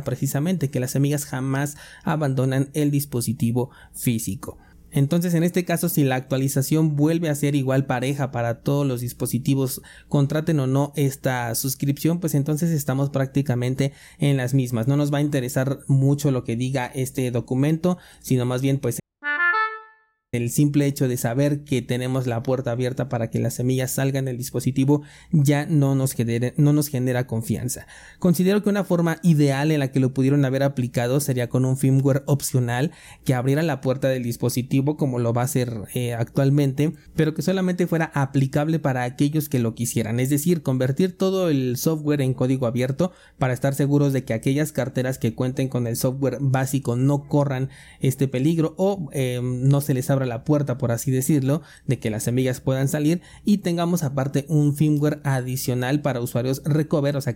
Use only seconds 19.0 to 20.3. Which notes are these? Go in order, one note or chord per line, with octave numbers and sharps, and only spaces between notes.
D4
F4
A4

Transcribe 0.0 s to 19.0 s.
precisamente, que las semillas jamás abandonan el dispositivo físico. Entonces, en este caso, si la actualización vuelve a ser igual pareja para todos los dispositivos, contraten o no esta suscripción, pues entonces estamos prácticamente en las mismas. No nos va a interesar mucho lo que diga este documento, sino más bien pues